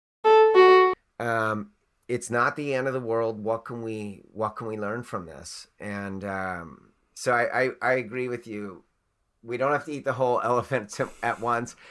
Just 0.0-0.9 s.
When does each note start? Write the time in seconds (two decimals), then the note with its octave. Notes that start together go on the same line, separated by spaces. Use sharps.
0.25 A4
0.55 F#4